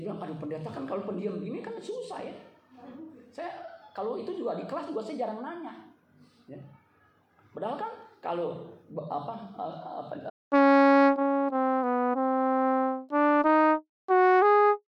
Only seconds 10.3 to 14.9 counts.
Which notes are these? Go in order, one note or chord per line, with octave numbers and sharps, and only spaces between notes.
C#4
C#4
C4
B3
C4
D4
D#4
F#4
G#4